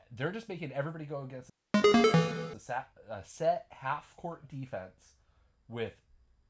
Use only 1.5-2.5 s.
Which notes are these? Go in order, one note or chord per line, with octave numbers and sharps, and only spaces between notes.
G#3
G#4
A#3
A4
E3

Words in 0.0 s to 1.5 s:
they're just making everybody go against